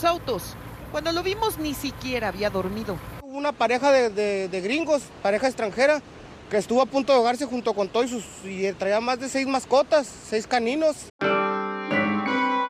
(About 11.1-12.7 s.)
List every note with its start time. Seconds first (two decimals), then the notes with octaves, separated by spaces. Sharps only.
11.21 G3 C4 D4 A4 D5
11.91 G#2 D4 C#5 B6
12.26 C4 B4 C#7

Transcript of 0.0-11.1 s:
autos. Cuando lo vimos ni siquiera había dormido. Una pareja de, de gringos, pareja extranjera, que estuvo a punto de ahogarse junto con todos sus y traía más de seis mascotas, seis caninos.